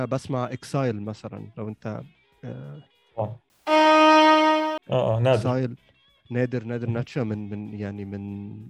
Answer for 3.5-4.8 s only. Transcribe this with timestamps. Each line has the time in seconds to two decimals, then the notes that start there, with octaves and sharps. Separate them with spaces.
3.69 D#4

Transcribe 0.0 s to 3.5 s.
بسمع Exile مثلا لو انت آه آه.